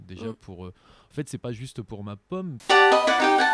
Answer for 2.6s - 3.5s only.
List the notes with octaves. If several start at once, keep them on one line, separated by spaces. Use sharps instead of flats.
G4 D5 F#5 A5
D#5 B5
E4 D5 F#5
D#4 G4 G5
F#5 G#5 A5